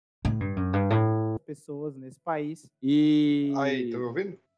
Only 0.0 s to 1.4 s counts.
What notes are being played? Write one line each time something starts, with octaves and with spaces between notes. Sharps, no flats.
A2
G2
F#2
G2
A2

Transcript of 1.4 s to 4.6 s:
pessoas nesse país e. Aí, tá me ouvindo?